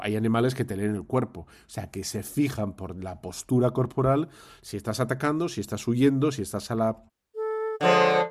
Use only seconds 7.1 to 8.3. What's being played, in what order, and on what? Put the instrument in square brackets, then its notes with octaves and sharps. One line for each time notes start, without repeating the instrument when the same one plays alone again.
[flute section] A4
[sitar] D3 F3 G#3 [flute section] C5 C#5 F#5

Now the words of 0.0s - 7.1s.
hay animales que te leen el cuerpo, o sea, que se fijan por la postura corporal, si estás atacando, si estás huyendo, si estás a la